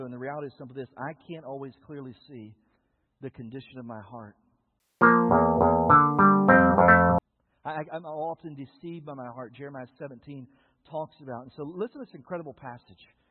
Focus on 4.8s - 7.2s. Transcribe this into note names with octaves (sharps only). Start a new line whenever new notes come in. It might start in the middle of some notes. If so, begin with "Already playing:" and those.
F3 A#3
E2
E2
D3
G3
F2 C4
F2
A3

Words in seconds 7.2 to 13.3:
I, am often deceived by my heart. Jeremiah 17 talks about. And so listen to this incredible passage.